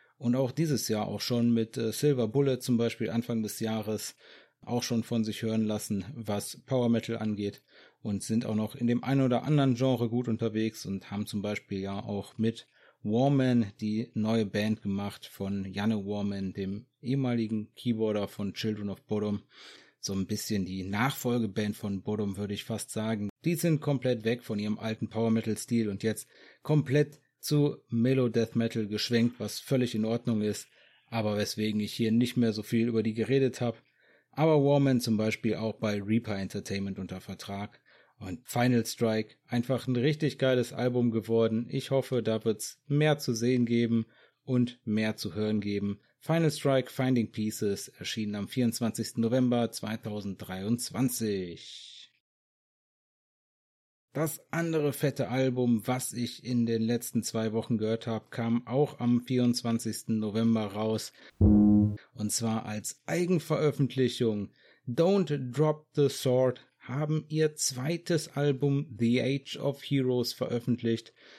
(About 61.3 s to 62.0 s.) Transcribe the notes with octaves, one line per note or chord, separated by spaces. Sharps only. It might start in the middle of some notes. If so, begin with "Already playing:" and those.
G#2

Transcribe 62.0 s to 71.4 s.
und zwar als Eigenveröffentlichung Don't Drop the Sword haben ihr zweites Album The Age of Heroes veröffentlicht,